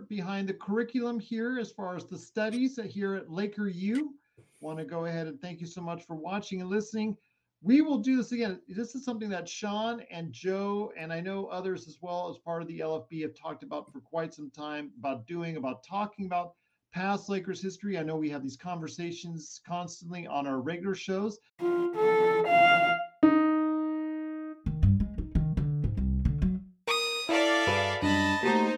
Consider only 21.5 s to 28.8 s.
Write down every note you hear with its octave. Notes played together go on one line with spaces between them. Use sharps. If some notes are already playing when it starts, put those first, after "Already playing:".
F4
A4
F5
D#4
D#3
G2
G#3
D#4
D#3
D3
G#2
C2
D3
F#3
A#4 D#6
E4 A4 D5 E5 F5
G2 F#4 G#4 B4
F#2 G3 D4 D#5 A5 B5
A3 A#3 D#4 F#4 G4 C5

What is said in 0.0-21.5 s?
behind the curriculum here as far as the studies here at Laker U. Want to go ahead and thank you so much for watching and listening. We will do this again. This is something that Sean and Joe, and I know others as well as part of the LFB have talked about for quite some time about doing, about talking about past Lakers history. I know we have these conversations constantly on our regular shows.